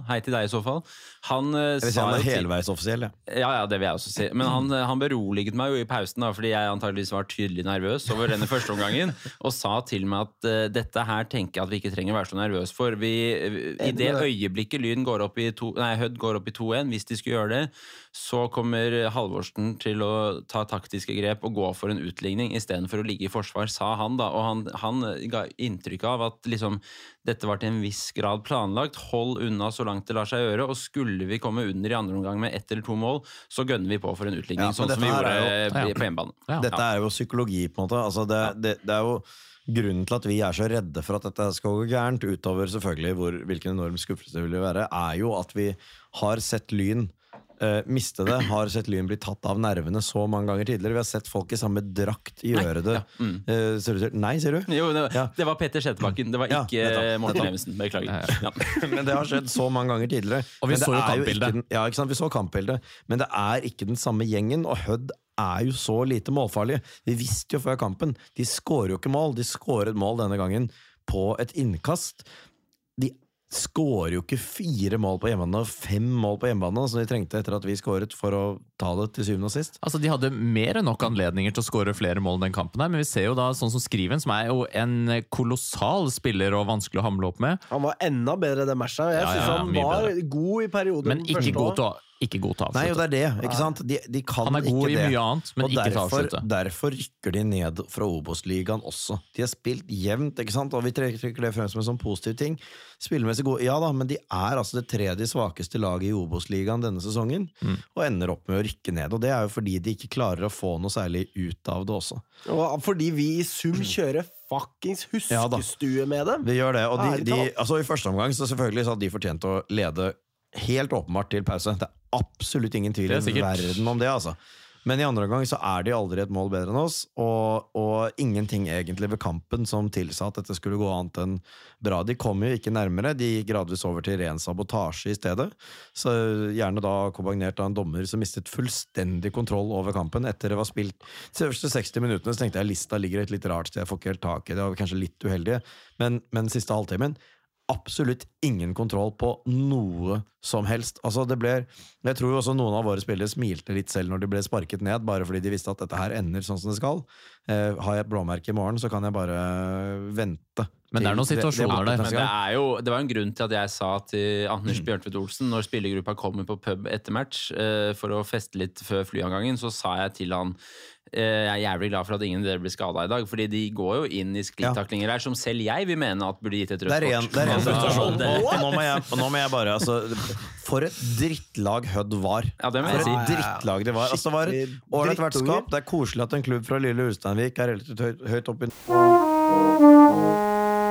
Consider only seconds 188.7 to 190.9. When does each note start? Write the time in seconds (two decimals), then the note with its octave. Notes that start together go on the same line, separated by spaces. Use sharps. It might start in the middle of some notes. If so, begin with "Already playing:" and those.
188.88 B2 F4
189.19 D#4
189.49 G2 D#3
189.79 D4
190.09 G#2 D#3 G#3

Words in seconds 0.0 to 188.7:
Hei til deg, i så fall. Han eh, sa han er helveis offisiell, ja. Ja, ja, det vil jeg også si. Men han, han beroliget meg jo i pausen, da, fordi jeg antageligvis var tydelig nervøs over denne første omgangen, og sa til meg at uh, dette her tenker jeg at vi ikke trenger å være så nervøse for. Vi, I det øyeblikket Lyn går opp i to, nei, Hødd går opp i 2-1, hvis de skulle gjøre det, så kommer Halvorsen til å ta taktiske grep og gå for en utligning istedenfor å ligge i forsvar, sa han da. Og han, han ga inntrykk av at liksom, dette var til en viss grad planlagt. Hold unna så langt det lar seg gjøre, og skulle vi komme under i andre omgang med ett eller to mål, så gønner vi på for en utligning, Ja, sånn som vi gjorde jo- Ja. på hjemmebane. Ja. Dette er jo psykologi, på en måte. Altså, det, det, det er jo Grunnen til at vi er så redde for at dette skal gå gærent, utover selvfølgelig hvor, hvilken enorm skuffelse det vil være, er jo at vi har sett Lyn eh, miste det, har sett Lyn bli tatt av nervene så mange ganger tidligere. Vi har sett folk i samme drakt gjøre det. Eh, ser du, nei, sier du? Jo, det, Ja. det var Peter Settebakken, det var Ja, ikke nettopp, Morten nettopp. Evensen. Beklager. Ja. Men det har skjedd så mange ganger tidligere. Og vi så jo kampbildet. ikke den- Ja, ikke sant? Vi så kampbildet. Men det er ikke den samme gjengen, og Hødd er jo så lite målfarlige. Vi visste jo før kampen. De skårer jo ikke mål. De skåret mål denne gangen på et innkast. Skårer jo ikke fire mål på hjemmebane og fem mål på hjemmebane, som de trengte etter at vi skåret for å ta det til syvende og sist. Altså, De hadde mer enn nok anledninger til å skåre flere mål den kampen, her, men vi ser jo da sånn som Skriven, som er jo en kolossal spiller og vanskelig å hamle opp med, Han var enda bedre den matchet. Jeg Ja, synes ja, han var bedre. god i perioder. men ikke god til å, ikke god til å Nei, og det er det, ikke sant? De, de kan Han er god ikke i det. mye annet, men og ikke til å derfor, avslutte. derfor rykker de ned fra Obos-ligaen også. De har spilt jevnt, ikke sant? og vi trekker det frem som en sånn positiv ting. Spillemessig gode, ja da, men de er altså det tredje svakeste laget i Obos-ligaen denne sesongen, Mm. og ender opp med å rykke ned. Og det er jo fordi de ikke klarer å få noe særlig ut av det også. Og fordi vi i sum kjører fuckings Ja huskestue med dem. Vi gjør det, og de, de, altså I første omgang så selvfølgelig så hadde de fortjent å lede helt åpenbart til pause. Det er absolutt ingen tvil i verden om det. altså. Men i andre omgang så er de aldri et mål bedre enn oss, og, og ingenting egentlig ved kampen som tilsa at dette skulle gå annet enn bra. De kom jo ikke nærmere, de gikk gradvis over til ren sabotasje i stedet. Så Gjerne da kombinert av en dommer som mistet fullstendig kontroll over kampen etter det var spilt. De første 60 minuttene så tenkte jeg lista ligger et litt rart sted, jeg får ikke helt tak i det, og kanskje litt uheldige, men, men siste halvtimen absolutt ingen kontroll på noe som helst. Altså det ble, Jeg tror også noen av våre spillere smilte litt selv når de ble sparket ned, bare fordi de visste at dette her ender sånn som det skal. Eh, har jeg et blåmerke i morgen, så kan jeg bare vente. Men det er noen situasjoner der. Men det, er jo, det var en grunn til at jeg sa til Anders Bjørntvedt Olsen, når spillergruppa kommer på pub etter match eh, for å feste litt før flyavgangen, så sa jeg til han jeg er jævlig glad for at ingen av dere blir skada i dag, fordi de går jo inn i sklitaklinger her som selv jeg vil mene at burde gitt et rødt er kort. det er ren Altså, frustrasjon. Og, nå må jeg, nå må jeg bare altså, For et drittlag Hødd var. Ja, det må For jeg et si. drittlag det var. Altså, det var et ålreit vertskap. Det er koselig at en klubb fra lille Ulsteinvik er relativt høyt, høyt oppe i